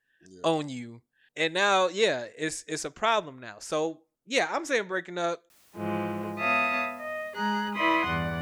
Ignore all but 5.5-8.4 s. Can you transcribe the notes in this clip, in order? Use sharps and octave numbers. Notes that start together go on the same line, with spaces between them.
G#2 E3 F3 G#3
B3 C#5 E5 F5 A5 D#6
D#5
G#3 G#4 A#5 F#6
E4 B4 D5 B5 C6 D#6
E2 G2 D5 F#5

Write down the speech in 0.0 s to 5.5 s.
Yeah. on you. And now, yeah, it's it's a problem now. So yeah, I'm saying breaking up.